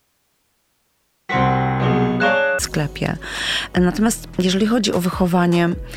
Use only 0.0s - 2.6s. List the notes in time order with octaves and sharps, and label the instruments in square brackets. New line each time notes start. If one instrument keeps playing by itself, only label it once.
[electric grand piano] C2 B6 [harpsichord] C4 F#4
[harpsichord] B1 B2 [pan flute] G#4
[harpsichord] D4 F5 A#5 [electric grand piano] G#4 C#6 [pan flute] C#5 [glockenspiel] F#6 E7